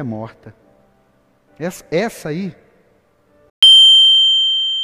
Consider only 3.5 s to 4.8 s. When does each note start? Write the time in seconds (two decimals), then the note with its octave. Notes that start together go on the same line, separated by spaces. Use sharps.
3.63 G7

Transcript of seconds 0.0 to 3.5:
é morta. Essa, essa aí